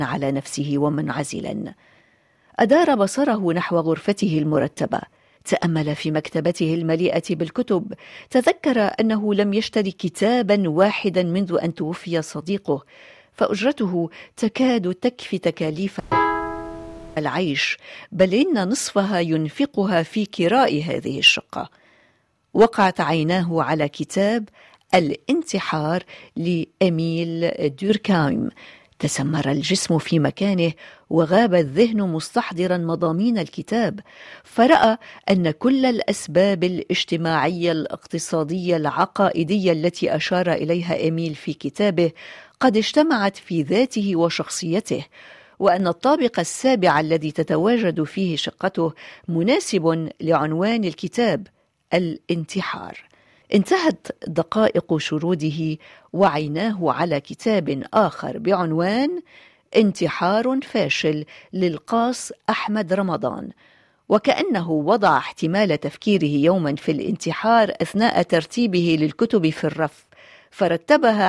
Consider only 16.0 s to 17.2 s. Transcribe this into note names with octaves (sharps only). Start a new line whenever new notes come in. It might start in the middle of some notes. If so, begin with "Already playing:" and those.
E4 G#4